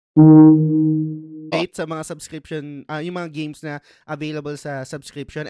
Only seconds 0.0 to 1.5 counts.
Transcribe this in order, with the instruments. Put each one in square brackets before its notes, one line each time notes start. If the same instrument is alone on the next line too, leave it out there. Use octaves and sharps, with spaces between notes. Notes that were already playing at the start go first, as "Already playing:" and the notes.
[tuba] D#3